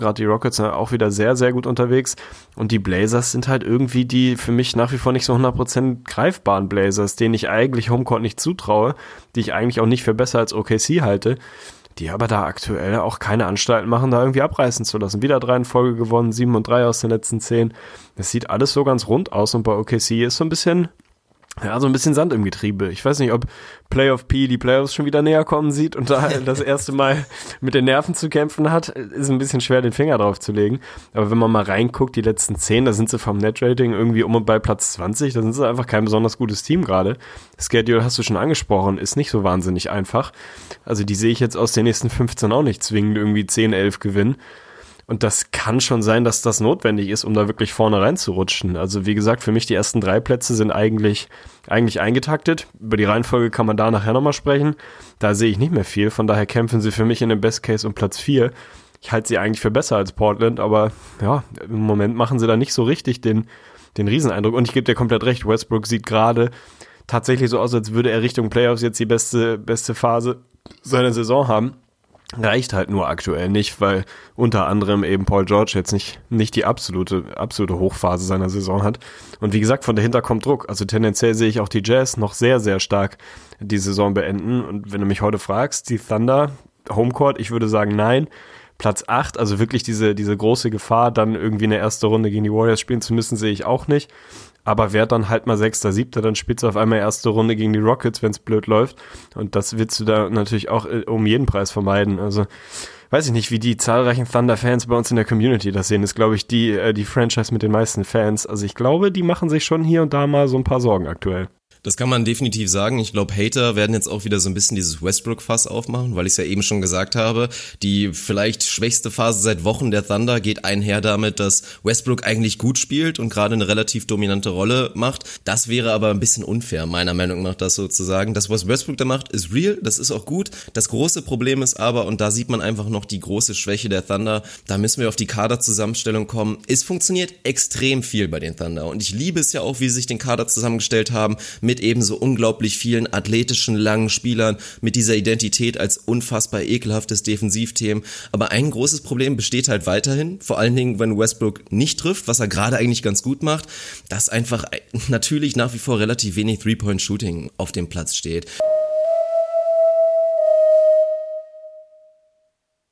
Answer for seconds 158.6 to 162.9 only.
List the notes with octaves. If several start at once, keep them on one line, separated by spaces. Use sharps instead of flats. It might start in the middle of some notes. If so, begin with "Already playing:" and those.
Already playing: D#5
E5
D#5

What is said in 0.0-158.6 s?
Gerade die Rockets sind auch wieder sehr, sehr gut unterwegs. Und die Blazers sind halt irgendwie die für mich nach wie vor nicht so 100% greifbaren Blazers, denen ich eigentlich Homecourt nicht zutraue, die ich eigentlich auch nicht für besser als OKC halte die aber da aktuell auch keine Anstalten machen, da irgendwie abreißen zu lassen. Wieder drei in Folge gewonnen, sieben und drei aus den letzten zehn. Das sieht alles so ganz rund aus und bei OKC ist so ein bisschen, ja, so ein bisschen Sand im Getriebe. Ich weiß nicht, ob Playoff P die Playoffs schon wieder näher kommen sieht und da das erste Mal mit den Nerven zu kämpfen hat, ist ein bisschen schwer, den Finger drauf zu legen. Aber wenn man mal reinguckt, die letzten zehn, da sind sie vom Netrating irgendwie um und bei Platz 20, da sind sie einfach kein besonders gutes Team gerade. Schedule hast du schon angesprochen, ist nicht so wahnsinnig einfach. Also die sehe ich jetzt aus den nächsten 15 auch nicht zwingend irgendwie 10, 11 gewinnen. Und das kann schon sein, dass das notwendig ist, um da wirklich vorne reinzurutschen. Also wie gesagt, für mich die ersten drei Plätze sind eigentlich, eigentlich eingetaktet. Über die Reihenfolge kann man da nachher nochmal sprechen. Da sehe ich nicht mehr viel. Von daher kämpfen sie für mich in dem Best Case um Platz vier. Ich halte sie eigentlich für besser als Portland, aber ja, im Moment machen sie da nicht so richtig den, den Rieseneindruck. Und ich gebe dir komplett recht, Westbrook sieht gerade tatsächlich so aus, als würde er Richtung Playoffs jetzt die beste, beste Phase seiner Saison haben reicht halt nur aktuell nicht, weil unter anderem eben Paul George jetzt nicht, nicht die absolute, absolute Hochphase seiner Saison hat. Und wie gesagt, von dahinter kommt Druck. Also tendenziell sehe ich auch die Jazz noch sehr, sehr stark die Saison beenden. Und wenn du mich heute fragst, die Thunder, Homecourt, ich würde sagen nein. Platz 8, also wirklich diese, diese große Gefahr, dann irgendwie eine erste Runde gegen die Warriors spielen zu müssen, sehe ich auch nicht. Aber wer dann halt mal Sechster, Siebter, dann spielst du auf einmal erste Runde gegen die Rockets, wenn es blöd läuft. Und das willst du da natürlich auch äh, um jeden Preis vermeiden. Also weiß ich nicht, wie die zahlreichen Thunder-Fans bei uns in der Community das sehen. Das ist, glaube ich, die, äh, die Franchise mit den meisten Fans. Also ich glaube, die machen sich schon hier und da mal so ein paar Sorgen aktuell. Das kann man definitiv sagen. Ich glaube, Hater werden jetzt auch wieder so ein bisschen dieses Westbrook-Fass aufmachen, weil ich es ja eben schon gesagt habe. Die vielleicht schwächste Phase seit Wochen der Thunder geht einher damit, dass Westbrook eigentlich gut spielt und gerade eine relativ dominante Rolle macht. Das wäre aber ein bisschen unfair, meiner Meinung nach, das so zu sagen. Das, was Westbrook da macht, ist real, das ist auch gut. Das große Problem ist aber, und da sieht man einfach noch die große Schwäche der Thunder, da müssen wir auf die Kaderzusammenstellung kommen. Es funktioniert extrem viel bei den Thunder und ich liebe es ja auch, wie sie sich den Kader zusammengestellt haben mit ebenso unglaublich vielen athletischen langen Spielern, mit dieser Identität als unfassbar ekelhaftes Defensivteam. Aber ein großes Problem besteht halt weiterhin, vor allen Dingen, wenn Westbrook nicht trifft, was er gerade eigentlich ganz gut macht, dass einfach natürlich nach wie vor relativ wenig Three-Point-Shooting auf dem Platz steht.